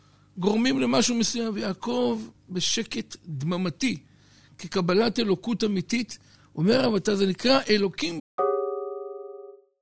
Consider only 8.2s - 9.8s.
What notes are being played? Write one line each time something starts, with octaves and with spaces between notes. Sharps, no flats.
G4 G#4 C#5 F#5 D6 D#6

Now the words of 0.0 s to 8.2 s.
גורמים למשהו מסוים, ויעקב בשקט דממתי, כקבלת אלוקות אמיתית, אומר רב אתה זה נקרא אלוקים